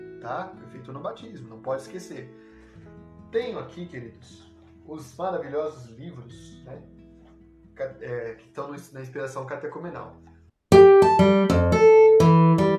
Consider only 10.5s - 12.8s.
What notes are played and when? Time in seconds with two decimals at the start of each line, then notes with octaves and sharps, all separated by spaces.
10.72 G4
11.02 A5
11.19 G3
11.50 F2
11.72 A4
12.20 E3
12.58 G3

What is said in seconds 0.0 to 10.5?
tá? Foi feito no batismo, não pode esquecer. Tenho aqui, queridos, os maravilhosos livros, né? É, que estão na inspiração catecumenal.